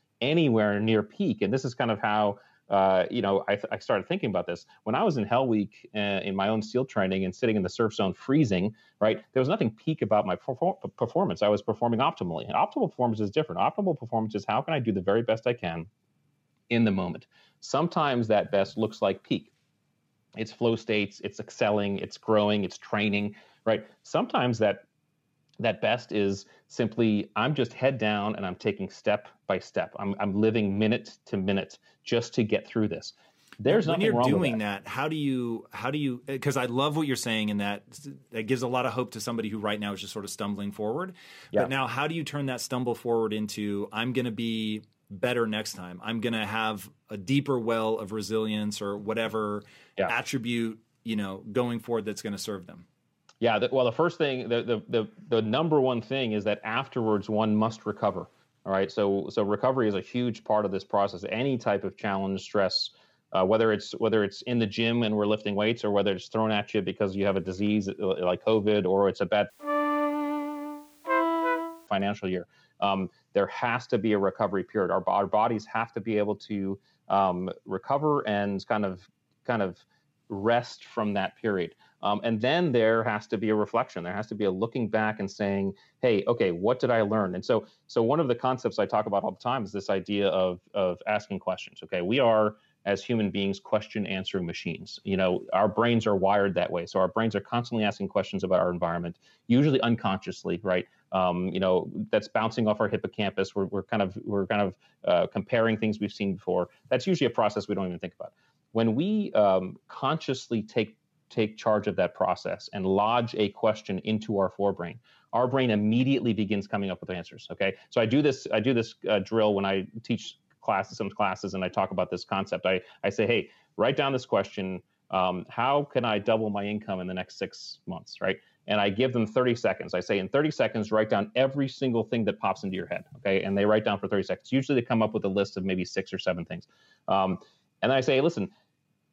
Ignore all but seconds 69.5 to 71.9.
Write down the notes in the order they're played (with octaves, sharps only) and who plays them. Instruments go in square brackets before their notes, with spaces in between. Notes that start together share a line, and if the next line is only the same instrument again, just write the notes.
[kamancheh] D4 [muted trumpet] D5
[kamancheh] E4 [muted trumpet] C5
[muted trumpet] B4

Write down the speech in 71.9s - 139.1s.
financial year, um, there has to be a recovery period. Our, our bodies have to be able to um, recover and kind of kind of rest from that period. Um, and then there has to be a reflection. There has to be a looking back and saying, "Hey, okay, what did I learn?" And so, so one of the concepts I talk about all the time is this idea of of asking questions. Okay, we are as human beings question answering machines. You know, our brains are wired that way. So our brains are constantly asking questions about our environment, usually unconsciously, right? Um, you know, that's bouncing off our hippocampus. We're, we're kind of we're kind of uh, comparing things we've seen before. That's usually a process we don't even think about. When we um, consciously take take charge of that process and lodge a question into our forebrain, our brain immediately begins coming up with answers. Okay, so I do this I do this uh, drill when I teach classes some classes and I talk about this concept. I I say, hey, write down this question. Um, how can I double my income in the next six months? Right, and I give them 30 seconds. I say, in 30 seconds, write down every single thing that pops into your head. Okay, and they write down for 30 seconds. Usually, they come up with a list of maybe six or seven things. Um, and then I say, listen,